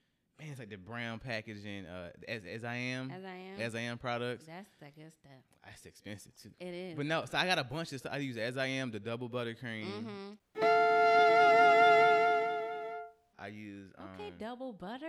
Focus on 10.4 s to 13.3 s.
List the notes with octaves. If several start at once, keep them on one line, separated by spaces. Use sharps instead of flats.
A4 F5